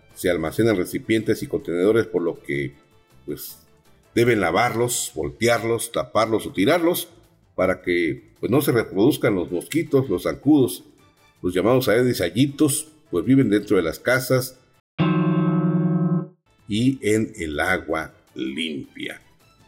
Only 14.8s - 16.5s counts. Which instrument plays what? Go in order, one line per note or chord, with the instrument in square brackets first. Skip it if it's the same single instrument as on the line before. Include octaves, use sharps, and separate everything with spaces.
[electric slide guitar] D#3 F3 F#3